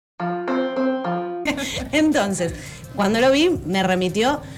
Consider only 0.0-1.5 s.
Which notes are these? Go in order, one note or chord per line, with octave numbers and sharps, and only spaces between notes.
F3
C4
C4
F3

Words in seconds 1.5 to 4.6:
Entonces, cuando lo vi, me remitió